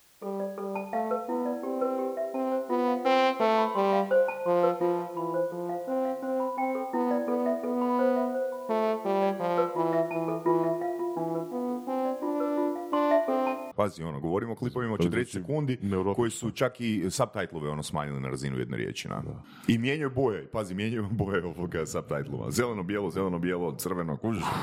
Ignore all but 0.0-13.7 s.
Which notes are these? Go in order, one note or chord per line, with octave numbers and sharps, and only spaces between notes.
G3 A4
D5
G3 A4
A5
A3 F5
B4
B3 E4
D5
C4 G4
B4
G4
E5
C4 A5
C5
B3 F4
F5
C4 B4
F5
A3 B4
B5
G3 C6
F5
C5
A5
F3 C6
B4
F3 F4
F5
E3 B5
C5
F3 A4
F5
C4 C5
F5
C4 C5
B5
C4 G5
A4
B3 E4
D5
B3 A4
E5
B3 A4
B5
C5
E5
C5
B5
A3 F4
A4
G3 F4
D5
F3 F4
B4
E3 F4
E5
E3 A5
A4
E3 F4
E5
F5
F4
E3 D4
B4
B3 F5
A4
C4 D4
D5
D4 F4
B4
F4
F5
D4 C6
E5
C4 A4
A5